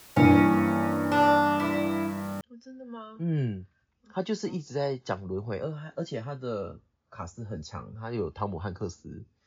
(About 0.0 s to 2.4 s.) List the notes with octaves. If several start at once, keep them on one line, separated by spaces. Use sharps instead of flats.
G2 E3 A#3 C#4
D4
E4